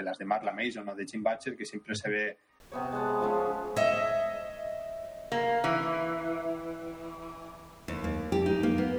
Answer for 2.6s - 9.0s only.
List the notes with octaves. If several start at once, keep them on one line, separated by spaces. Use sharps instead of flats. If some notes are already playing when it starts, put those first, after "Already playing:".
C3 B3 C#5
G#3 C#5 F#5 A5
F3 G#3 C#4 E5
C#5 D#5 E5
A#3
E3
D#2
A#3
G4
D#4
A#3
B3